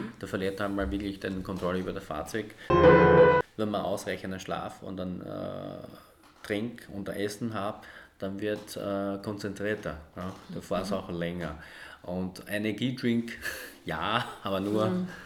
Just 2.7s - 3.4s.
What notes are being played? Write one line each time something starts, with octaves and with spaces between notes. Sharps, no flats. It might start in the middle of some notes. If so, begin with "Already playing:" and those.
Already playing: E2 D3 F3 C5
D3 F3 B4
B4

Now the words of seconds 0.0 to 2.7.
Da verliert man mal wirklich die Kontrolle über das Fahrzeug.